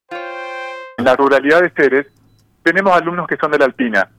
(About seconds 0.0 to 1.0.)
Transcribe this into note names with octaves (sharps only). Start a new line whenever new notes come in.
F4 C5 C#5 G5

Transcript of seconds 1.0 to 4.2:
en la ruralidad de Ceres, tenemos alumnos que son de la Alpina.